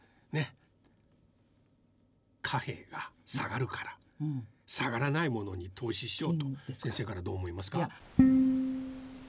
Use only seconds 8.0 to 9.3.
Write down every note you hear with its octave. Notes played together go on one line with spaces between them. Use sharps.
C4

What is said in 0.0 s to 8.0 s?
ね貨幣が下がるから、うん。下がらないものに投資しようと先生からどう思いますか？